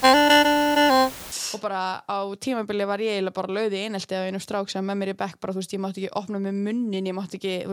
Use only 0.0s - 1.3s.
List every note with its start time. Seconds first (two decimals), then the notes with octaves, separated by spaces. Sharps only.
0.04 C4
0.14 D4
0.29 D4
0.45 D4
0.76 D4
0.90 C4